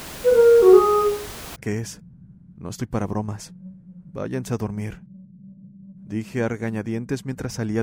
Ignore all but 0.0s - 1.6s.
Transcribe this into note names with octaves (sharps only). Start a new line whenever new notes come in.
B4
A#4
F#4
G#4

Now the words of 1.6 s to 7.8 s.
que es? No estoy para bromas. Váyanse a dormir, dije a regañadientes mientras salía